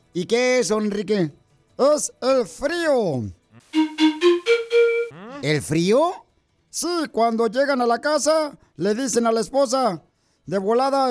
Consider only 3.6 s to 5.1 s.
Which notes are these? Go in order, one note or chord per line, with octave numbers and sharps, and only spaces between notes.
D#4
D#4
F4
A#4
A#4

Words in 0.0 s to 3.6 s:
¿Y qué es, Enrique? Es el frío.